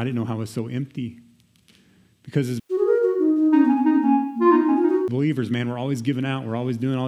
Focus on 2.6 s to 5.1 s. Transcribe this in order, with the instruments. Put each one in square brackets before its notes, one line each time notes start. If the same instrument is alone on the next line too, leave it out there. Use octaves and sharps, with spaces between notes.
[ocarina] F#4
G#4
A#4
F#4
D#4
D#4
[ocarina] C#4 [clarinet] D#4
[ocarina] B3
[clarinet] C#4
[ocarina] B3
[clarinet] D#4
[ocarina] C#4
[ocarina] A#3 [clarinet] C#4
[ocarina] A#3
[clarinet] F4
[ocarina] B3 [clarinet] D#4
[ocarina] D#4
[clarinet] C#4
[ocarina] F4
[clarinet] D#4
[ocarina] F#4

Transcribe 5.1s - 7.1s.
believers, man, we're always giving out. We're always doing all